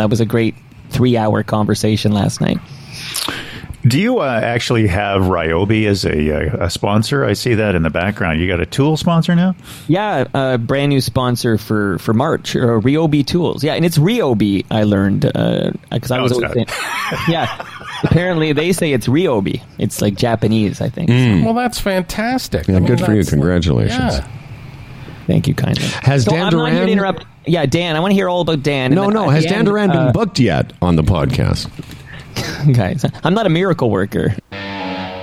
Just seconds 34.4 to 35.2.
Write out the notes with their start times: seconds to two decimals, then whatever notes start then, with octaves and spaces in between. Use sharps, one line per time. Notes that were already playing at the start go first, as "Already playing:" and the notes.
34.52 G2
34.79 F#2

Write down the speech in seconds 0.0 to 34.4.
That was a great three hour conversation last night. Do you uh, actually have Ryobi as a, uh, a sponsor? I see that in the background. You got a tool sponsor now? Yeah, a brand new sponsor for for March, uh, Ryobi Tools. Yeah, and it's Ryobi. I learned because I No, was always saying, yeah. Apparently, they say it's Ryobi. It's like Japanese, I think. well that's fantastic. Yeah, I mean, good for you. that's like- Congratulations. yeah. Thank you kindly. Has So Dan I'm not here to interrupt. Yeah, Dan, I want to hear all about Dan. No, no. Has the Dan end, Duran been uh, booked yet on the podcast? Guys, I'm not a miracle worker.